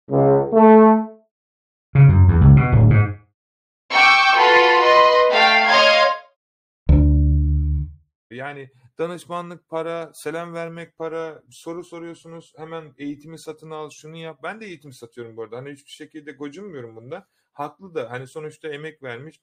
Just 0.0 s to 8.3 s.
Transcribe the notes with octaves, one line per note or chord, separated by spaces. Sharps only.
C#2
A3
C#3
F#2
E2
C#2
B2
D1
G#2
G5 C#6 D6 E6 G6
F4 F#4 A4 B4 C6
B4 D#5 C6
A3 F5 G5 B6
C#5 D#5 F5 C6 F6 G#6
D2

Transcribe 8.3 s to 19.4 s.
Yani danışmanlık para, selam vermek para, soru soruyorsunuz hemen eğitimi satın al, şunu yap. Ben de eğitim satıyorum bu arada. Hani hiçbir şekilde gocunmuyorum bunda. Haklı da hani sonuçta emek vermiş.